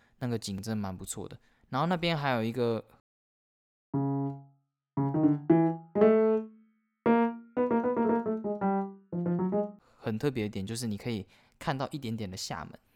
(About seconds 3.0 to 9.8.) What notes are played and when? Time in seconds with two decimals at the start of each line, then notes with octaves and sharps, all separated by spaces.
3.94 C#3
4.97 C#3
5.14 D#3
5.23 D3
5.50 E3
5.95 G#3
6.01 A3
7.06 A#3
7.57 B3
7.71 A#3
7.84 B3
7.97 A#3
8.05 A3
8.09 A#3
8.26 A3
8.44 G#3
8.61 G3
9.12 F3
9.26 F3
9.39 F#3
9.52 G#3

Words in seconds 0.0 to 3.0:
那个景真的蛮不错的。然后那边还有一个